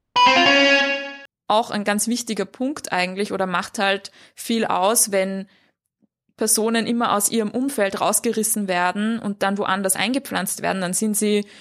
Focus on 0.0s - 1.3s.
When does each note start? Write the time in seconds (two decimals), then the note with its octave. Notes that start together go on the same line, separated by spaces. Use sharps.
0.16 B4
0.26 C4
0.36 F4
0.46 C#4